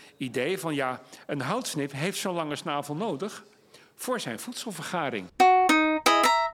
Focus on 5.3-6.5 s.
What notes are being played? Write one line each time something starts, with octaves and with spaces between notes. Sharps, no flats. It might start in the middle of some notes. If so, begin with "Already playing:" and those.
F#4
D#4
E4 G#4 D#5
E5 A#5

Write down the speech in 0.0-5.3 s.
idee van, ja, een houtsnip heeft zo'n lange snavel nodig voor zijn voedselvergaring.